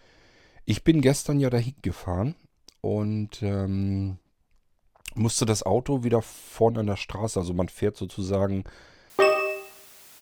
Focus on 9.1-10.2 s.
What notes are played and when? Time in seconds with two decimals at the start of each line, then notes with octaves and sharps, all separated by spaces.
9.19 G4 D#5 C#6 E7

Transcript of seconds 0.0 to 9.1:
Ich bin gestern ja dahin gefahren und ähm, musste das Auto wieder vorne an der Straße, also man fährt sozusagen,